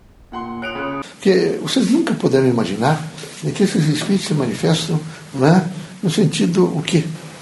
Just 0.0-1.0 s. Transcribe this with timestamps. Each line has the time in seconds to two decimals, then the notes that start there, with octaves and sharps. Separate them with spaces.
0.32 A#2 F#5 C6
0.62 C#5 D#6 F#6 D7 F7
0.75 C#3 F#6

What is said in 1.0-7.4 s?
que vocês nunca puderam imaginar que esses espíritos se manifestam não é, no sentido o quê?